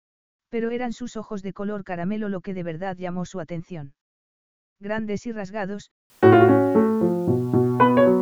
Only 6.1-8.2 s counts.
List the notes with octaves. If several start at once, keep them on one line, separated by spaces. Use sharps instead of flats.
A2 F#4
F4
F#4
C#4
A3
F3
B2
B2
B3 B4
C#5
F#3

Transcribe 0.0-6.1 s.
Pero eran sus ojos de color caramelo lo que de verdad llamó su atención. Grandes y rasgados,